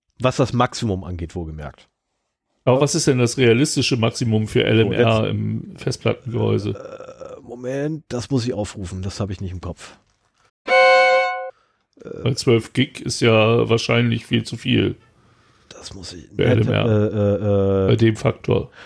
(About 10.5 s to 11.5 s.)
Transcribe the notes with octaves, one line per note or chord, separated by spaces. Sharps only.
C5 F#5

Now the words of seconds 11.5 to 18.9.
Äh, Weil 12 Gig ist ja wahrscheinlich viel zu viel. Das muss ich. Bei LMR. Äh, äh, bei dem Faktor.